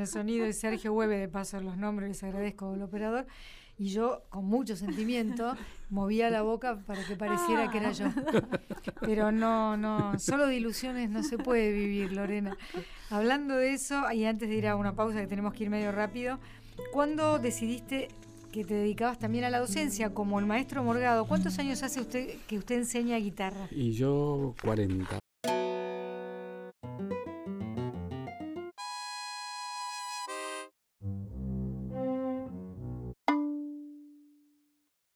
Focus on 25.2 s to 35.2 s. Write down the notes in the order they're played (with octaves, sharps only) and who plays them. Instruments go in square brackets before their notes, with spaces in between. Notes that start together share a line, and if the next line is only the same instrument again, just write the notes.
[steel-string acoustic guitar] F#3 B3 [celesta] E5 A5
[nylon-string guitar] B2
G3
B4
E4
G3
A2
B2
F2
C3
F5
D#4
F4
[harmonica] G#5 B5
D#4 G4 C5
[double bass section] G2
C2
C4
F#2
B1
[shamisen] D4 B5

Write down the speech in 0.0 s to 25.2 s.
el sonido y Sergio Hueve, de paso los nombres, les agradezco al operador, y yo con mucho sentimiento movía la boca para que pareciera que era yo. Pero no, no, solo de ilusiones no se puede vivir, Lorena. Hablando de eso, y antes de ir a una pausa que tenemos que ir medio rápido, ¿cuándo decidiste que te dedicabas también a la docencia, como el maestro Morgado. ¿Cuántos años hace usted que usted enseña guitarra? Y yo 40